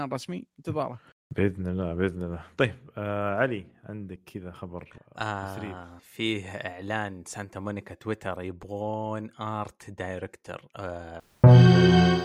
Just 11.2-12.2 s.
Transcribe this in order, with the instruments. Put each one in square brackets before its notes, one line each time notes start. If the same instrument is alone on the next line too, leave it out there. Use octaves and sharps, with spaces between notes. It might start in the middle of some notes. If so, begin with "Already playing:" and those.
[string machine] F2 F#4 G6 [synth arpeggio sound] B2